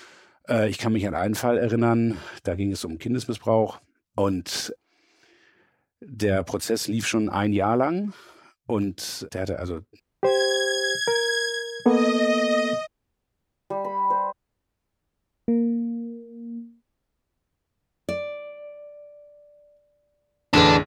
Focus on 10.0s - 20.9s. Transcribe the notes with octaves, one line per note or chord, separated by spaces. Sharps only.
G4 C5 G#6
A#4
A#3 B3 A4 D#5
G3
B5
C5
A#3
D5
A1 E2 D3 D4 G#4 B4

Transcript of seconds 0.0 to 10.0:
Äh, ich kann mich an einen Fall erinnern, da ging es um Kindesmissbrauch und der Prozess lief schon ein Jahr lang und der hatte also